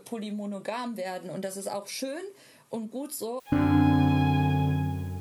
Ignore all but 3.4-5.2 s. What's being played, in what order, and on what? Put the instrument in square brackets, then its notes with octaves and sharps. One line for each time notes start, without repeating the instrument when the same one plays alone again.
[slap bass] F#2 [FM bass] D3 [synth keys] C4 D4 [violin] G#5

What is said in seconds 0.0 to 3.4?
polymonogam werden und das ist auch schön und gut so.